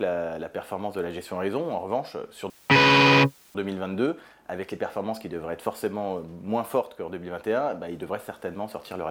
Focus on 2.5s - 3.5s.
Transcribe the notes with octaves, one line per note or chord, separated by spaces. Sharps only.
C#3 B4